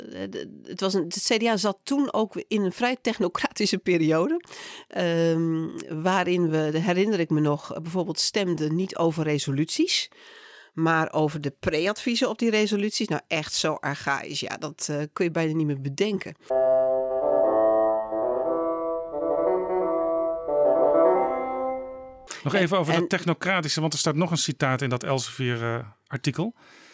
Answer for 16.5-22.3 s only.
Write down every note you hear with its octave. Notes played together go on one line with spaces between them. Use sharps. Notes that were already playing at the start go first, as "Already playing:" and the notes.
Already playing: C3
C3
D3
C3
A2
A2
B2
C3
E3
D3
E3
D3
E3
F#3
F#3
E3
D3
C3
E3
D3
E3
F#3
C4